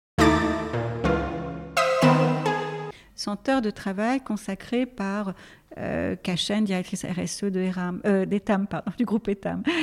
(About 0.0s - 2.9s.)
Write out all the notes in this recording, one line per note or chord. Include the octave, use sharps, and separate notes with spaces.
D#2 A3 D#4 E4 D6 A6
A#2
C#2 E3 F4
C5 E5 C6 D#6 E6 B6
D#3 B3 C4 B5 E7
G#4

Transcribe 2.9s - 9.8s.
100 heures de travail consacrées par euh, Cachen, directrice RSE de ERAM, euh, d'ETAM, pardon, du groupe ETAM.